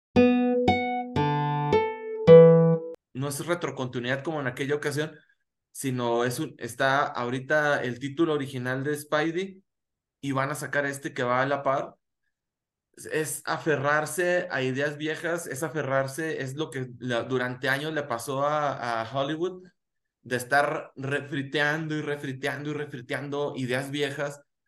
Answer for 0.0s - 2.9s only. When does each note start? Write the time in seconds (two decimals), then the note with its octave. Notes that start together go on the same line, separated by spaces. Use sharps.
0.16 B3
0.68 F#5
1.16 D3
1.72 A4
2.27 E3